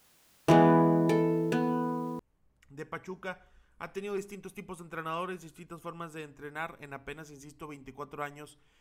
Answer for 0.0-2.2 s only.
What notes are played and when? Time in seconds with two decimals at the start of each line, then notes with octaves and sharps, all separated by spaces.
0.48 E3 G#3 B3
1.09 A4
1.52 B3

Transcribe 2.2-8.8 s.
de Pachuca. Ha tenido distintos tipos de entrenadores, distintas formas de entrenar en apenas, insisto, 24 años